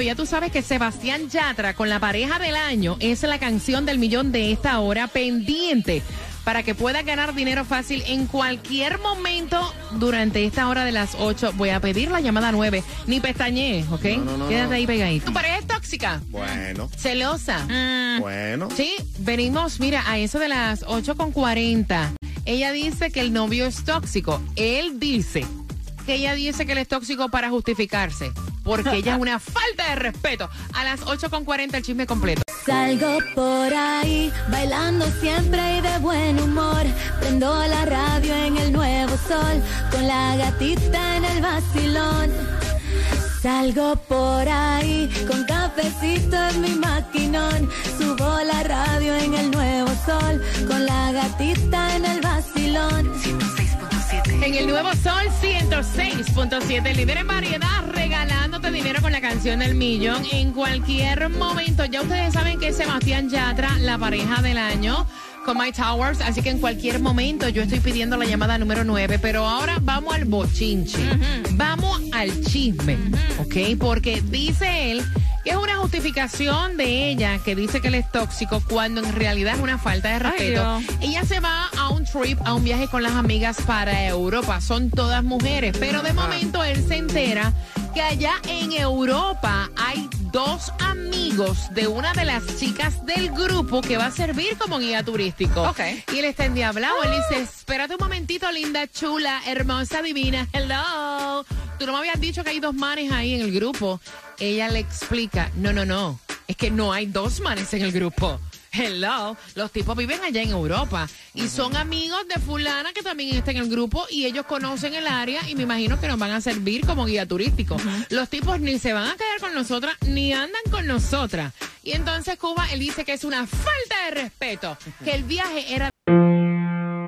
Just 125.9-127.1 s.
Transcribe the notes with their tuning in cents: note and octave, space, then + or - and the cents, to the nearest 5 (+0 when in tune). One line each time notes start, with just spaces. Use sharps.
F3 -20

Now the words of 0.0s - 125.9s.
Ya tú sabes que Sebastián Yatra con la pareja del año es la canción del millón de esta hora pendiente para que puedas ganar dinero fácil en cualquier momento durante esta hora de las 8. Voy a pedir la llamada 9. Ni pestañees, ¿ok? No, no, no, Quédate no. ahí pegadito. ¿Tu pareja es tóxica? Bueno, Celosa. bueno. Sí, venimos, mira, a eso de las 8 con 40. Ella dice que el novio es tóxico. Él dice que ella dice que él es tóxico para justificarse. Porque ella es una falta de respeto. A las 8 con 40 el chisme completo. Salgo por ahí, bailando siempre y de buen humor. Prendo la radio en el nuevo sol, con la gatita en el vacilón. Salgo por ahí, con cafecito en mi maquinón. Subo la radio en el nuevo sol, con la gatita en el vacilón. En el nuevo Sol 106.7, líder en variedad, regalándote dinero con la canción del millón en cualquier momento. Ya ustedes saben que es Sebastián Yatra, la pareja del año con My Towers, así que en cualquier momento yo estoy pidiendo la llamada número 9, pero ahora vamos al bochinche, vamos al chisme, ¿ok? Porque dice él que es una justificación de ella que dice que él es tóxico cuando en realidad es una falta de respeto. Ella se va a un trip, a un viaje con las amigas para Europa. Son todas mujeres, pero de momento él se entera que allá en Europa hay dos amigos de una de las chicas del grupo que va a servir como guía turístico. Ok. Y él está endiablado. Él dice, espérate un momentito, linda, chula, hermosa, divina. Hello. Tú no me habías dicho que hay dos manes ahí en el grupo. Ella le explica, no, no, no. Es que no hay dos manes en el grupo. Hello, los tipos viven allá en Europa y son amigos de fulana que también está en el grupo y ellos conocen el área y me imagino que nos van a servir como guía turístico. Los tipos ni se van a quedar con nosotras ni andan con nosotras. Y entonces Cuba, él dice que es una falta de respeto, que el viaje era